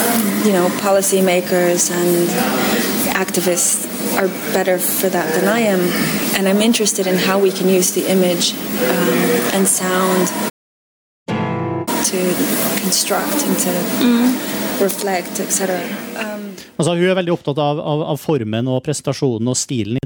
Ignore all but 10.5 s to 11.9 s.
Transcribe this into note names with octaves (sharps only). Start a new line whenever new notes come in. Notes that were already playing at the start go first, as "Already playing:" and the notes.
G#2 C3 E3 F3 A3